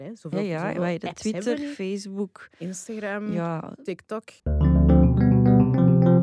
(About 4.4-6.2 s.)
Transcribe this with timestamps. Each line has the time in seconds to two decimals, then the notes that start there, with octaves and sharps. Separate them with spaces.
4.47 D2
4.61 D3 F3 C4
4.75 D2
4.89 D3 F3 C4
5.03 B2
5.17 G3 B3
5.32 B2
5.46 G3 B3
5.60 C3
5.74 F3 C4
5.88 C3
6.02 F3 C4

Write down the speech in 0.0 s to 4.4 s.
hè. Ja, Zoveel, ja, wij hebben Twitter. Facebook, Instagram, ja, TikTok.